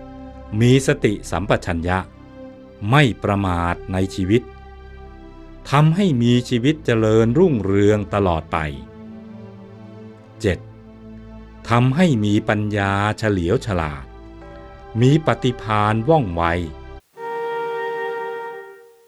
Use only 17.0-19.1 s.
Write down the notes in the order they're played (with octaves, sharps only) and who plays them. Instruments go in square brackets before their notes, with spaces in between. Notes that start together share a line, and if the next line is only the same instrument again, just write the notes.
[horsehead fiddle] G4 A#4